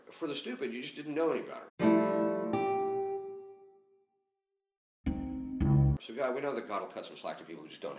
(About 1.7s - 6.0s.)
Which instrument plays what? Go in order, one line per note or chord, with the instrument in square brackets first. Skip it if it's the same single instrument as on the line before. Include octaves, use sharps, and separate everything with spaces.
[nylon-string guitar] F3 G3 A3 E4
G4
[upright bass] C4 D#4
C#2 E4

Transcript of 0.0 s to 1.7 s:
For the stupid, you just didn't know any better.